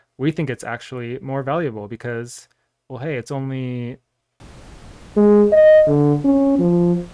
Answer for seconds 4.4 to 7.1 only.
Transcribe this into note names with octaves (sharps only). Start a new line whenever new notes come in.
G#3
D#5
D3
C#4
F3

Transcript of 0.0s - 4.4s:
we think it's actually more valuable because, well, hey, it's only